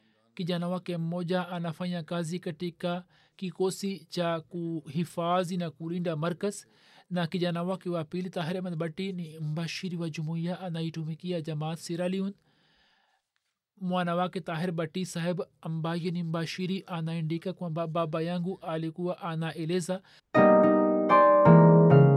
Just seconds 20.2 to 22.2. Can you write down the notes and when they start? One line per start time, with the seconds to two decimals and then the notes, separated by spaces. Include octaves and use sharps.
20.34 G3 A#3 B3 D#4 D#5
20.63 D#4
21.09 C5 D5 G#5 C6 D6
21.45 E3 G#3 A#3
21.90 C#3 F5